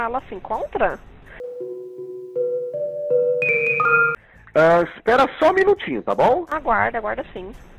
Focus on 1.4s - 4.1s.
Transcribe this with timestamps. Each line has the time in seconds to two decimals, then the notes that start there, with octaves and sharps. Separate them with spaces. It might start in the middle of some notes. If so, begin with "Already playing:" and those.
Already playing: B4
1.60 F#4
1.98 F#4
2.36 B4
2.74 D5
3.11 B4
3.42 D#7
3.49 A#4 D7
3.67 D#7
3.80 D#6
3.85 A#4 F6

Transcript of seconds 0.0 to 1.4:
Ela se encontra?